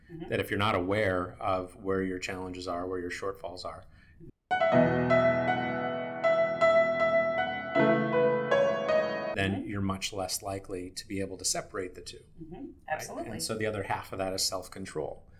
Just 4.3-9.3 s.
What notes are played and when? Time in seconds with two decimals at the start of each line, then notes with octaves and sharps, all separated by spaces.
4.51 F#5
4.60 E5
4.72 E2 B2 F#3 D#5
5.10 E5
5.48 F#5
6.24 E5
6.61 E5
7.00 E5
7.38 F#5
7.75 C#3 E3 A3 E5
8.13 B4
8.51 C#5
8.89 D#5